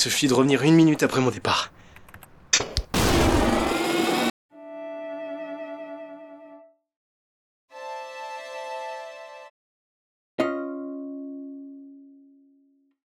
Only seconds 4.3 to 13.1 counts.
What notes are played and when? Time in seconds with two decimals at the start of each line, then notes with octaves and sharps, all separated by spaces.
4.55 D4 E5
7.73 C5 D5 E5 A5
10.40 C#4 F4 D#5